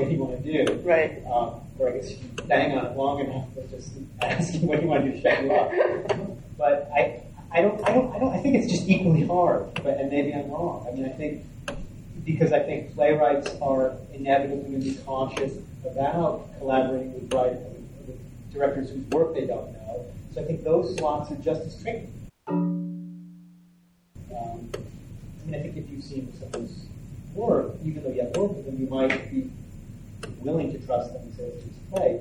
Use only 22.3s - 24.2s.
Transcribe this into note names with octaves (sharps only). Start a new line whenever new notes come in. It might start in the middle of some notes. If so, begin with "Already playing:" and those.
F3 D4 F#4 G#4 A5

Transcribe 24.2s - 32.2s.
Um, I mean, I think if you've seen someone's work, even though you have worked with them, you might be willing to trust them and say it's just play.